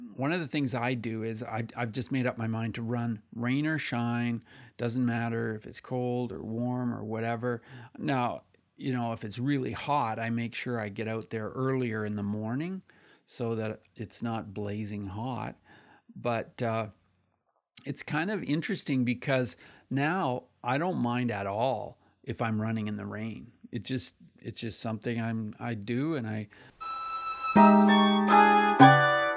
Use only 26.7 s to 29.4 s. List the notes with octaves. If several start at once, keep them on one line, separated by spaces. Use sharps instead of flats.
E6
G#3 D#4 G4 D#5 E5 A#5
A5 C#6
D4 E4 G#4 D#6
C#3 B4 D5 F#5 G5 G#6